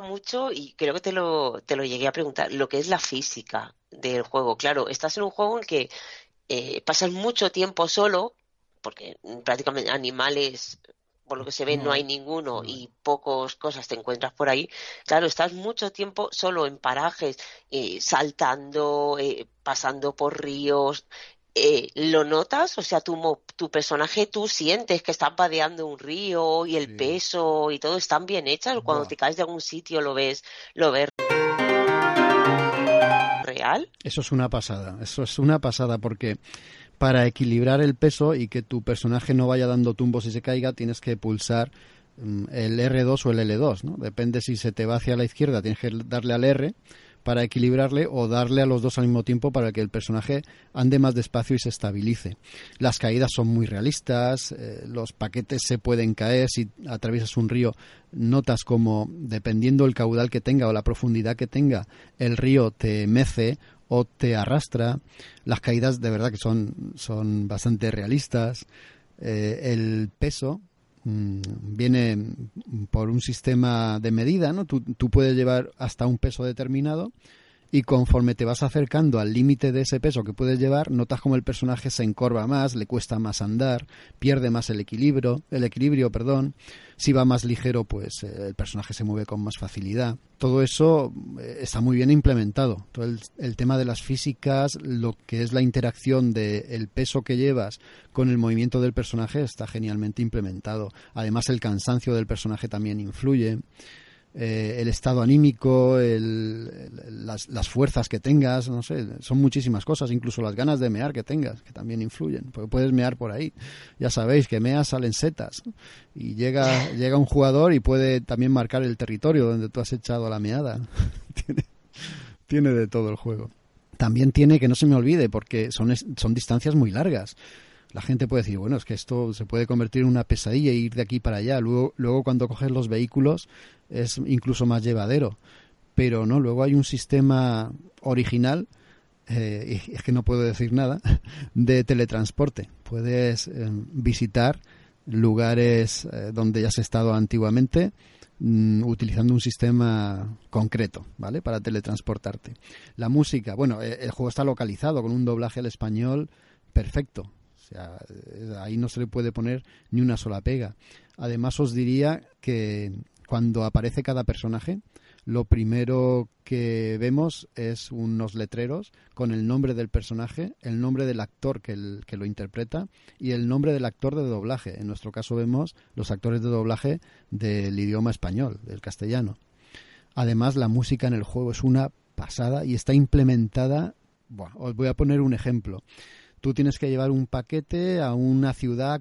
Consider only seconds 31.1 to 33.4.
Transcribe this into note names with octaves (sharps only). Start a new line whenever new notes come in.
C5
D#3 A#4
G#3 C4
G4
D#3 G4
F4
G3 C4 D#4 F4
G4
C#3 A#4
A#4
G3 C#4 C5
D#5
C3 G5
G#5
G5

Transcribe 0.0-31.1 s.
mucho y creo que te lo, te lo llegué a preguntar, lo que es la física del juego. Claro, estás en un juego en que eh, pasas mucho tiempo solo, porque prácticamente animales, por lo que se ve, no, hay ninguno y pocas cosas te encuentras por ahí. Claro, estás mucho tiempo solo en parajes, eh, saltando, eh, pasando por ríos, eh, ¿lo notas? O sea, tu, tu personaje, tú sientes que estás vadeando un río y el peso y todo están bien hechas. Cuando te caes de algún sitio lo ves, lo ves